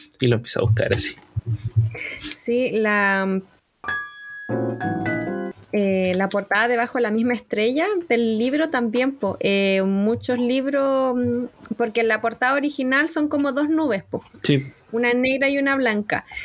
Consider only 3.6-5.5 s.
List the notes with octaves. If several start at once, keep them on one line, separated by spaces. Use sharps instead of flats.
D6 G#6
A#2 A3 C4 C#4 E4 F#4
A1 G#2 E3 F#3 F#5 G#6
A#1 E3 A#3 D#5 F#6 B6
G3 C4 F4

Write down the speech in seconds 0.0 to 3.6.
y lo empieza a buscar así. Sí, la,